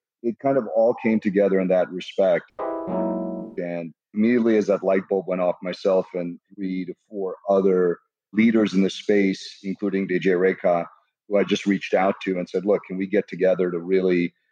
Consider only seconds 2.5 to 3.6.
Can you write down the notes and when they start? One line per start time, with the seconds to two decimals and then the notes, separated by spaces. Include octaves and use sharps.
2.59 E4 G4 G#4 B4 C5 D#5
2.87 F#3 G#3 A#3 D#4 E4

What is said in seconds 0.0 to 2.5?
it kind of all came together in that respect.